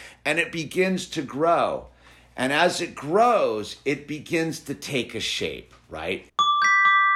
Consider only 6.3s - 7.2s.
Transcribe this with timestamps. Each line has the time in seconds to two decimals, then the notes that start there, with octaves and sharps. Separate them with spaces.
6.39 D6
6.62 G6 B6
6.85 D6